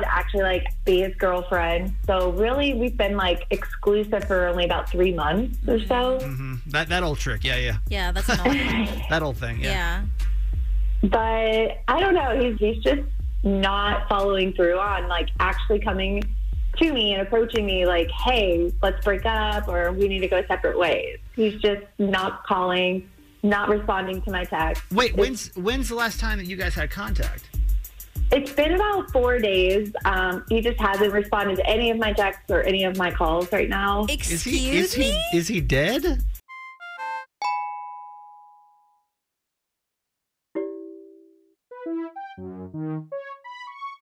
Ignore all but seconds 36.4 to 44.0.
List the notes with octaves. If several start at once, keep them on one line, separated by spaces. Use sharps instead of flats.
C6
F5
C5 A5
G#5 B5
E4 G4 D5
B4
E4
G5
F#2
D#3
C#5
B5
C#6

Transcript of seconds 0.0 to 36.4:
to actually like be his girlfriend. So really, we've been like exclusive for only about three months or so. hmm That that old trick. Yeah, yeah. Yeah, that's annoying. That old thing. Yeah. yeah. But I don't know. He's he's just not following through on like actually coming to me and approaching me like, hey, let's break up or we need to go separate ways. He's just not calling, not responding to my text. Wait, when's when's the last time that you guys had contact? It's been about four days. Um, he just hasn't responded to any of my texts or any of my calls right now. Is Excuse he is me? he is he dead?